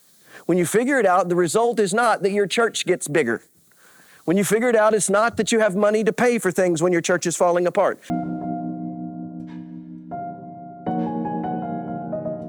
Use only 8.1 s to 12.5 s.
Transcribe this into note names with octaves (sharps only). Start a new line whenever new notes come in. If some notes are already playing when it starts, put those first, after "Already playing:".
Already playing: F3 B3 D#4 F5
F5
F5
F5
F3 A#3 D#4 A#4 C#5 F#5
G#5
G#5
F#5
F5
F5
D#5
D#5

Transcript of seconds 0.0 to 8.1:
When you figure it out, the result is not that your church gets bigger. When you figure it out, it's not that you have money to pay for things when your church is falling apart.